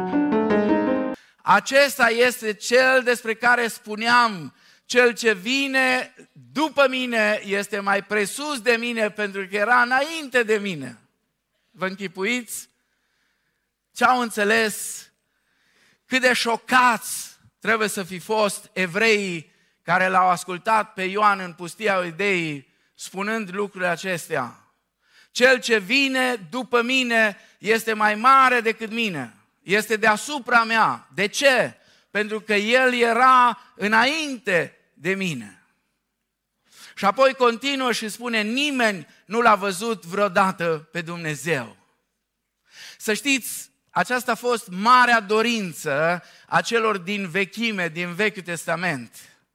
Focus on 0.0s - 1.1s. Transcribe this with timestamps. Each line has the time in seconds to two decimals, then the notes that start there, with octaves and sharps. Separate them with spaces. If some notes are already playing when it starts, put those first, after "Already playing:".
Already playing: F#3
0.13 D4
0.32 A3
0.50 G#3
0.69 D#4
0.87 C4